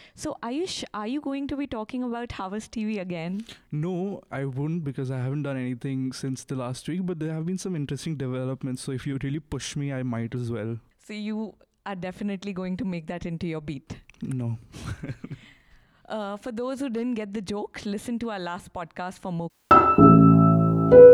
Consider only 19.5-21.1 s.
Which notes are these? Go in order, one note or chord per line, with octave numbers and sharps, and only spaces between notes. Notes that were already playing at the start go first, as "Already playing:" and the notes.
E6
A1
B4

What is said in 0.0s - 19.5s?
So, Ayush, are you going to be talking about Harvest TV again? No, I wouldn't because I haven't done anything since the last week, but there have been some interesting developments. So if you really push me, I might as well. So, you are definitely going to make that into your beat. No. Uh, for those who didn't get the joke, listen to our last podcast for more